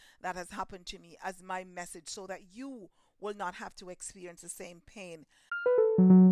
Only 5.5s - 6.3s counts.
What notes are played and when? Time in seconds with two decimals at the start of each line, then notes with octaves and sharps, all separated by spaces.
5.51 F6
5.66 B4
5.78 A4
5.98 F#3
6.10 F#3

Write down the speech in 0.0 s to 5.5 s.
that has happened to me as my message so that you will not have to experience the same pain